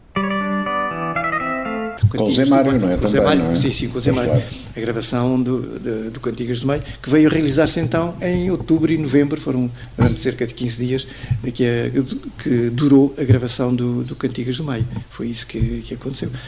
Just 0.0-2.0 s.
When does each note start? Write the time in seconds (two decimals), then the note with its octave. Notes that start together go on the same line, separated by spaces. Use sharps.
0.16 G3 D5
0.23 C#5
0.30 D5
0.41 D4
0.66 B3 D5
0.91 E3
1.15 E3 F5
1.24 E5
1.32 D#5
1.40 C4 E5
1.65 A3 F5